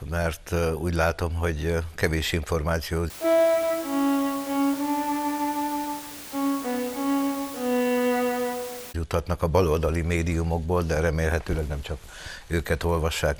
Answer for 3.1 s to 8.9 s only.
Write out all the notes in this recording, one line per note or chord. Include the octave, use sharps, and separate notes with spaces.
E4
C#4
C#4
D4
C#4
B3
C#4
B3